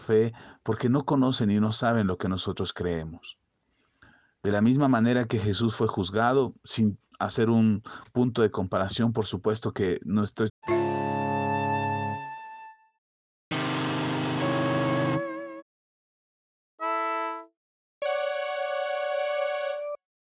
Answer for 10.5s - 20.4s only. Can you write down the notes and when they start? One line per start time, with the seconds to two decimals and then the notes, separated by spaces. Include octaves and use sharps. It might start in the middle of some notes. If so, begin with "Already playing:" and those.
10.68 G#2 C#3 F4 E5 A5
13.52 C3 D#3
14.40 E4 C#5
16.81 E4 A4 E5
18.02 C#5 D5 F#5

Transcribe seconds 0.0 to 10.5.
fe porque no conocen y no saben lo que nosotros creemos. De la misma manera que Jesús fue juzgado, sin hacer un punto de comparación, por supuesto que no estoy